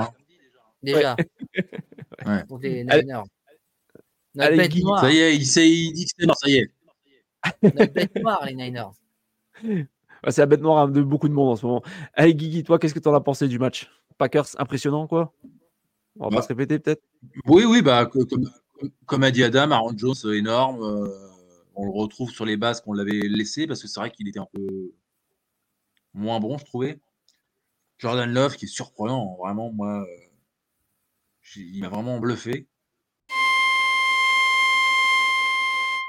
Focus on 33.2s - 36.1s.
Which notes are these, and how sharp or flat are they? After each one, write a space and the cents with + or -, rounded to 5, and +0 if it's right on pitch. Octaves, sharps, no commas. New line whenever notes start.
C6 +10